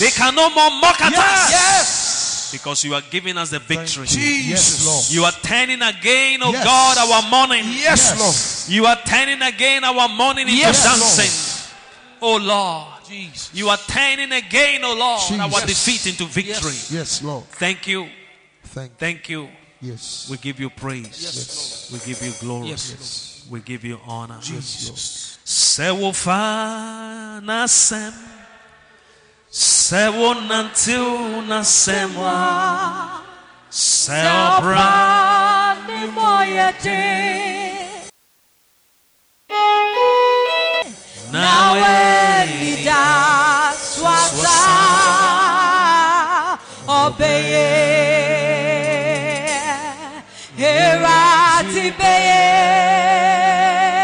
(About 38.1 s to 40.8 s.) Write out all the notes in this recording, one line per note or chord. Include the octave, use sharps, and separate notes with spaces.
G#4
B4
E5